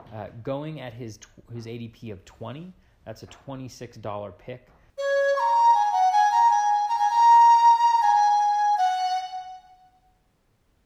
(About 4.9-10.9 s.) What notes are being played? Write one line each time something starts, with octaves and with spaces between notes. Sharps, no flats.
C#5
C#6
A#5
G#5
F#5
G#5
A#5
G#5
A#5
G#5
A#5
G#5
F#5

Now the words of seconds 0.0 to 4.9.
Uh, going at his his ADP of 20, that's a $26 pick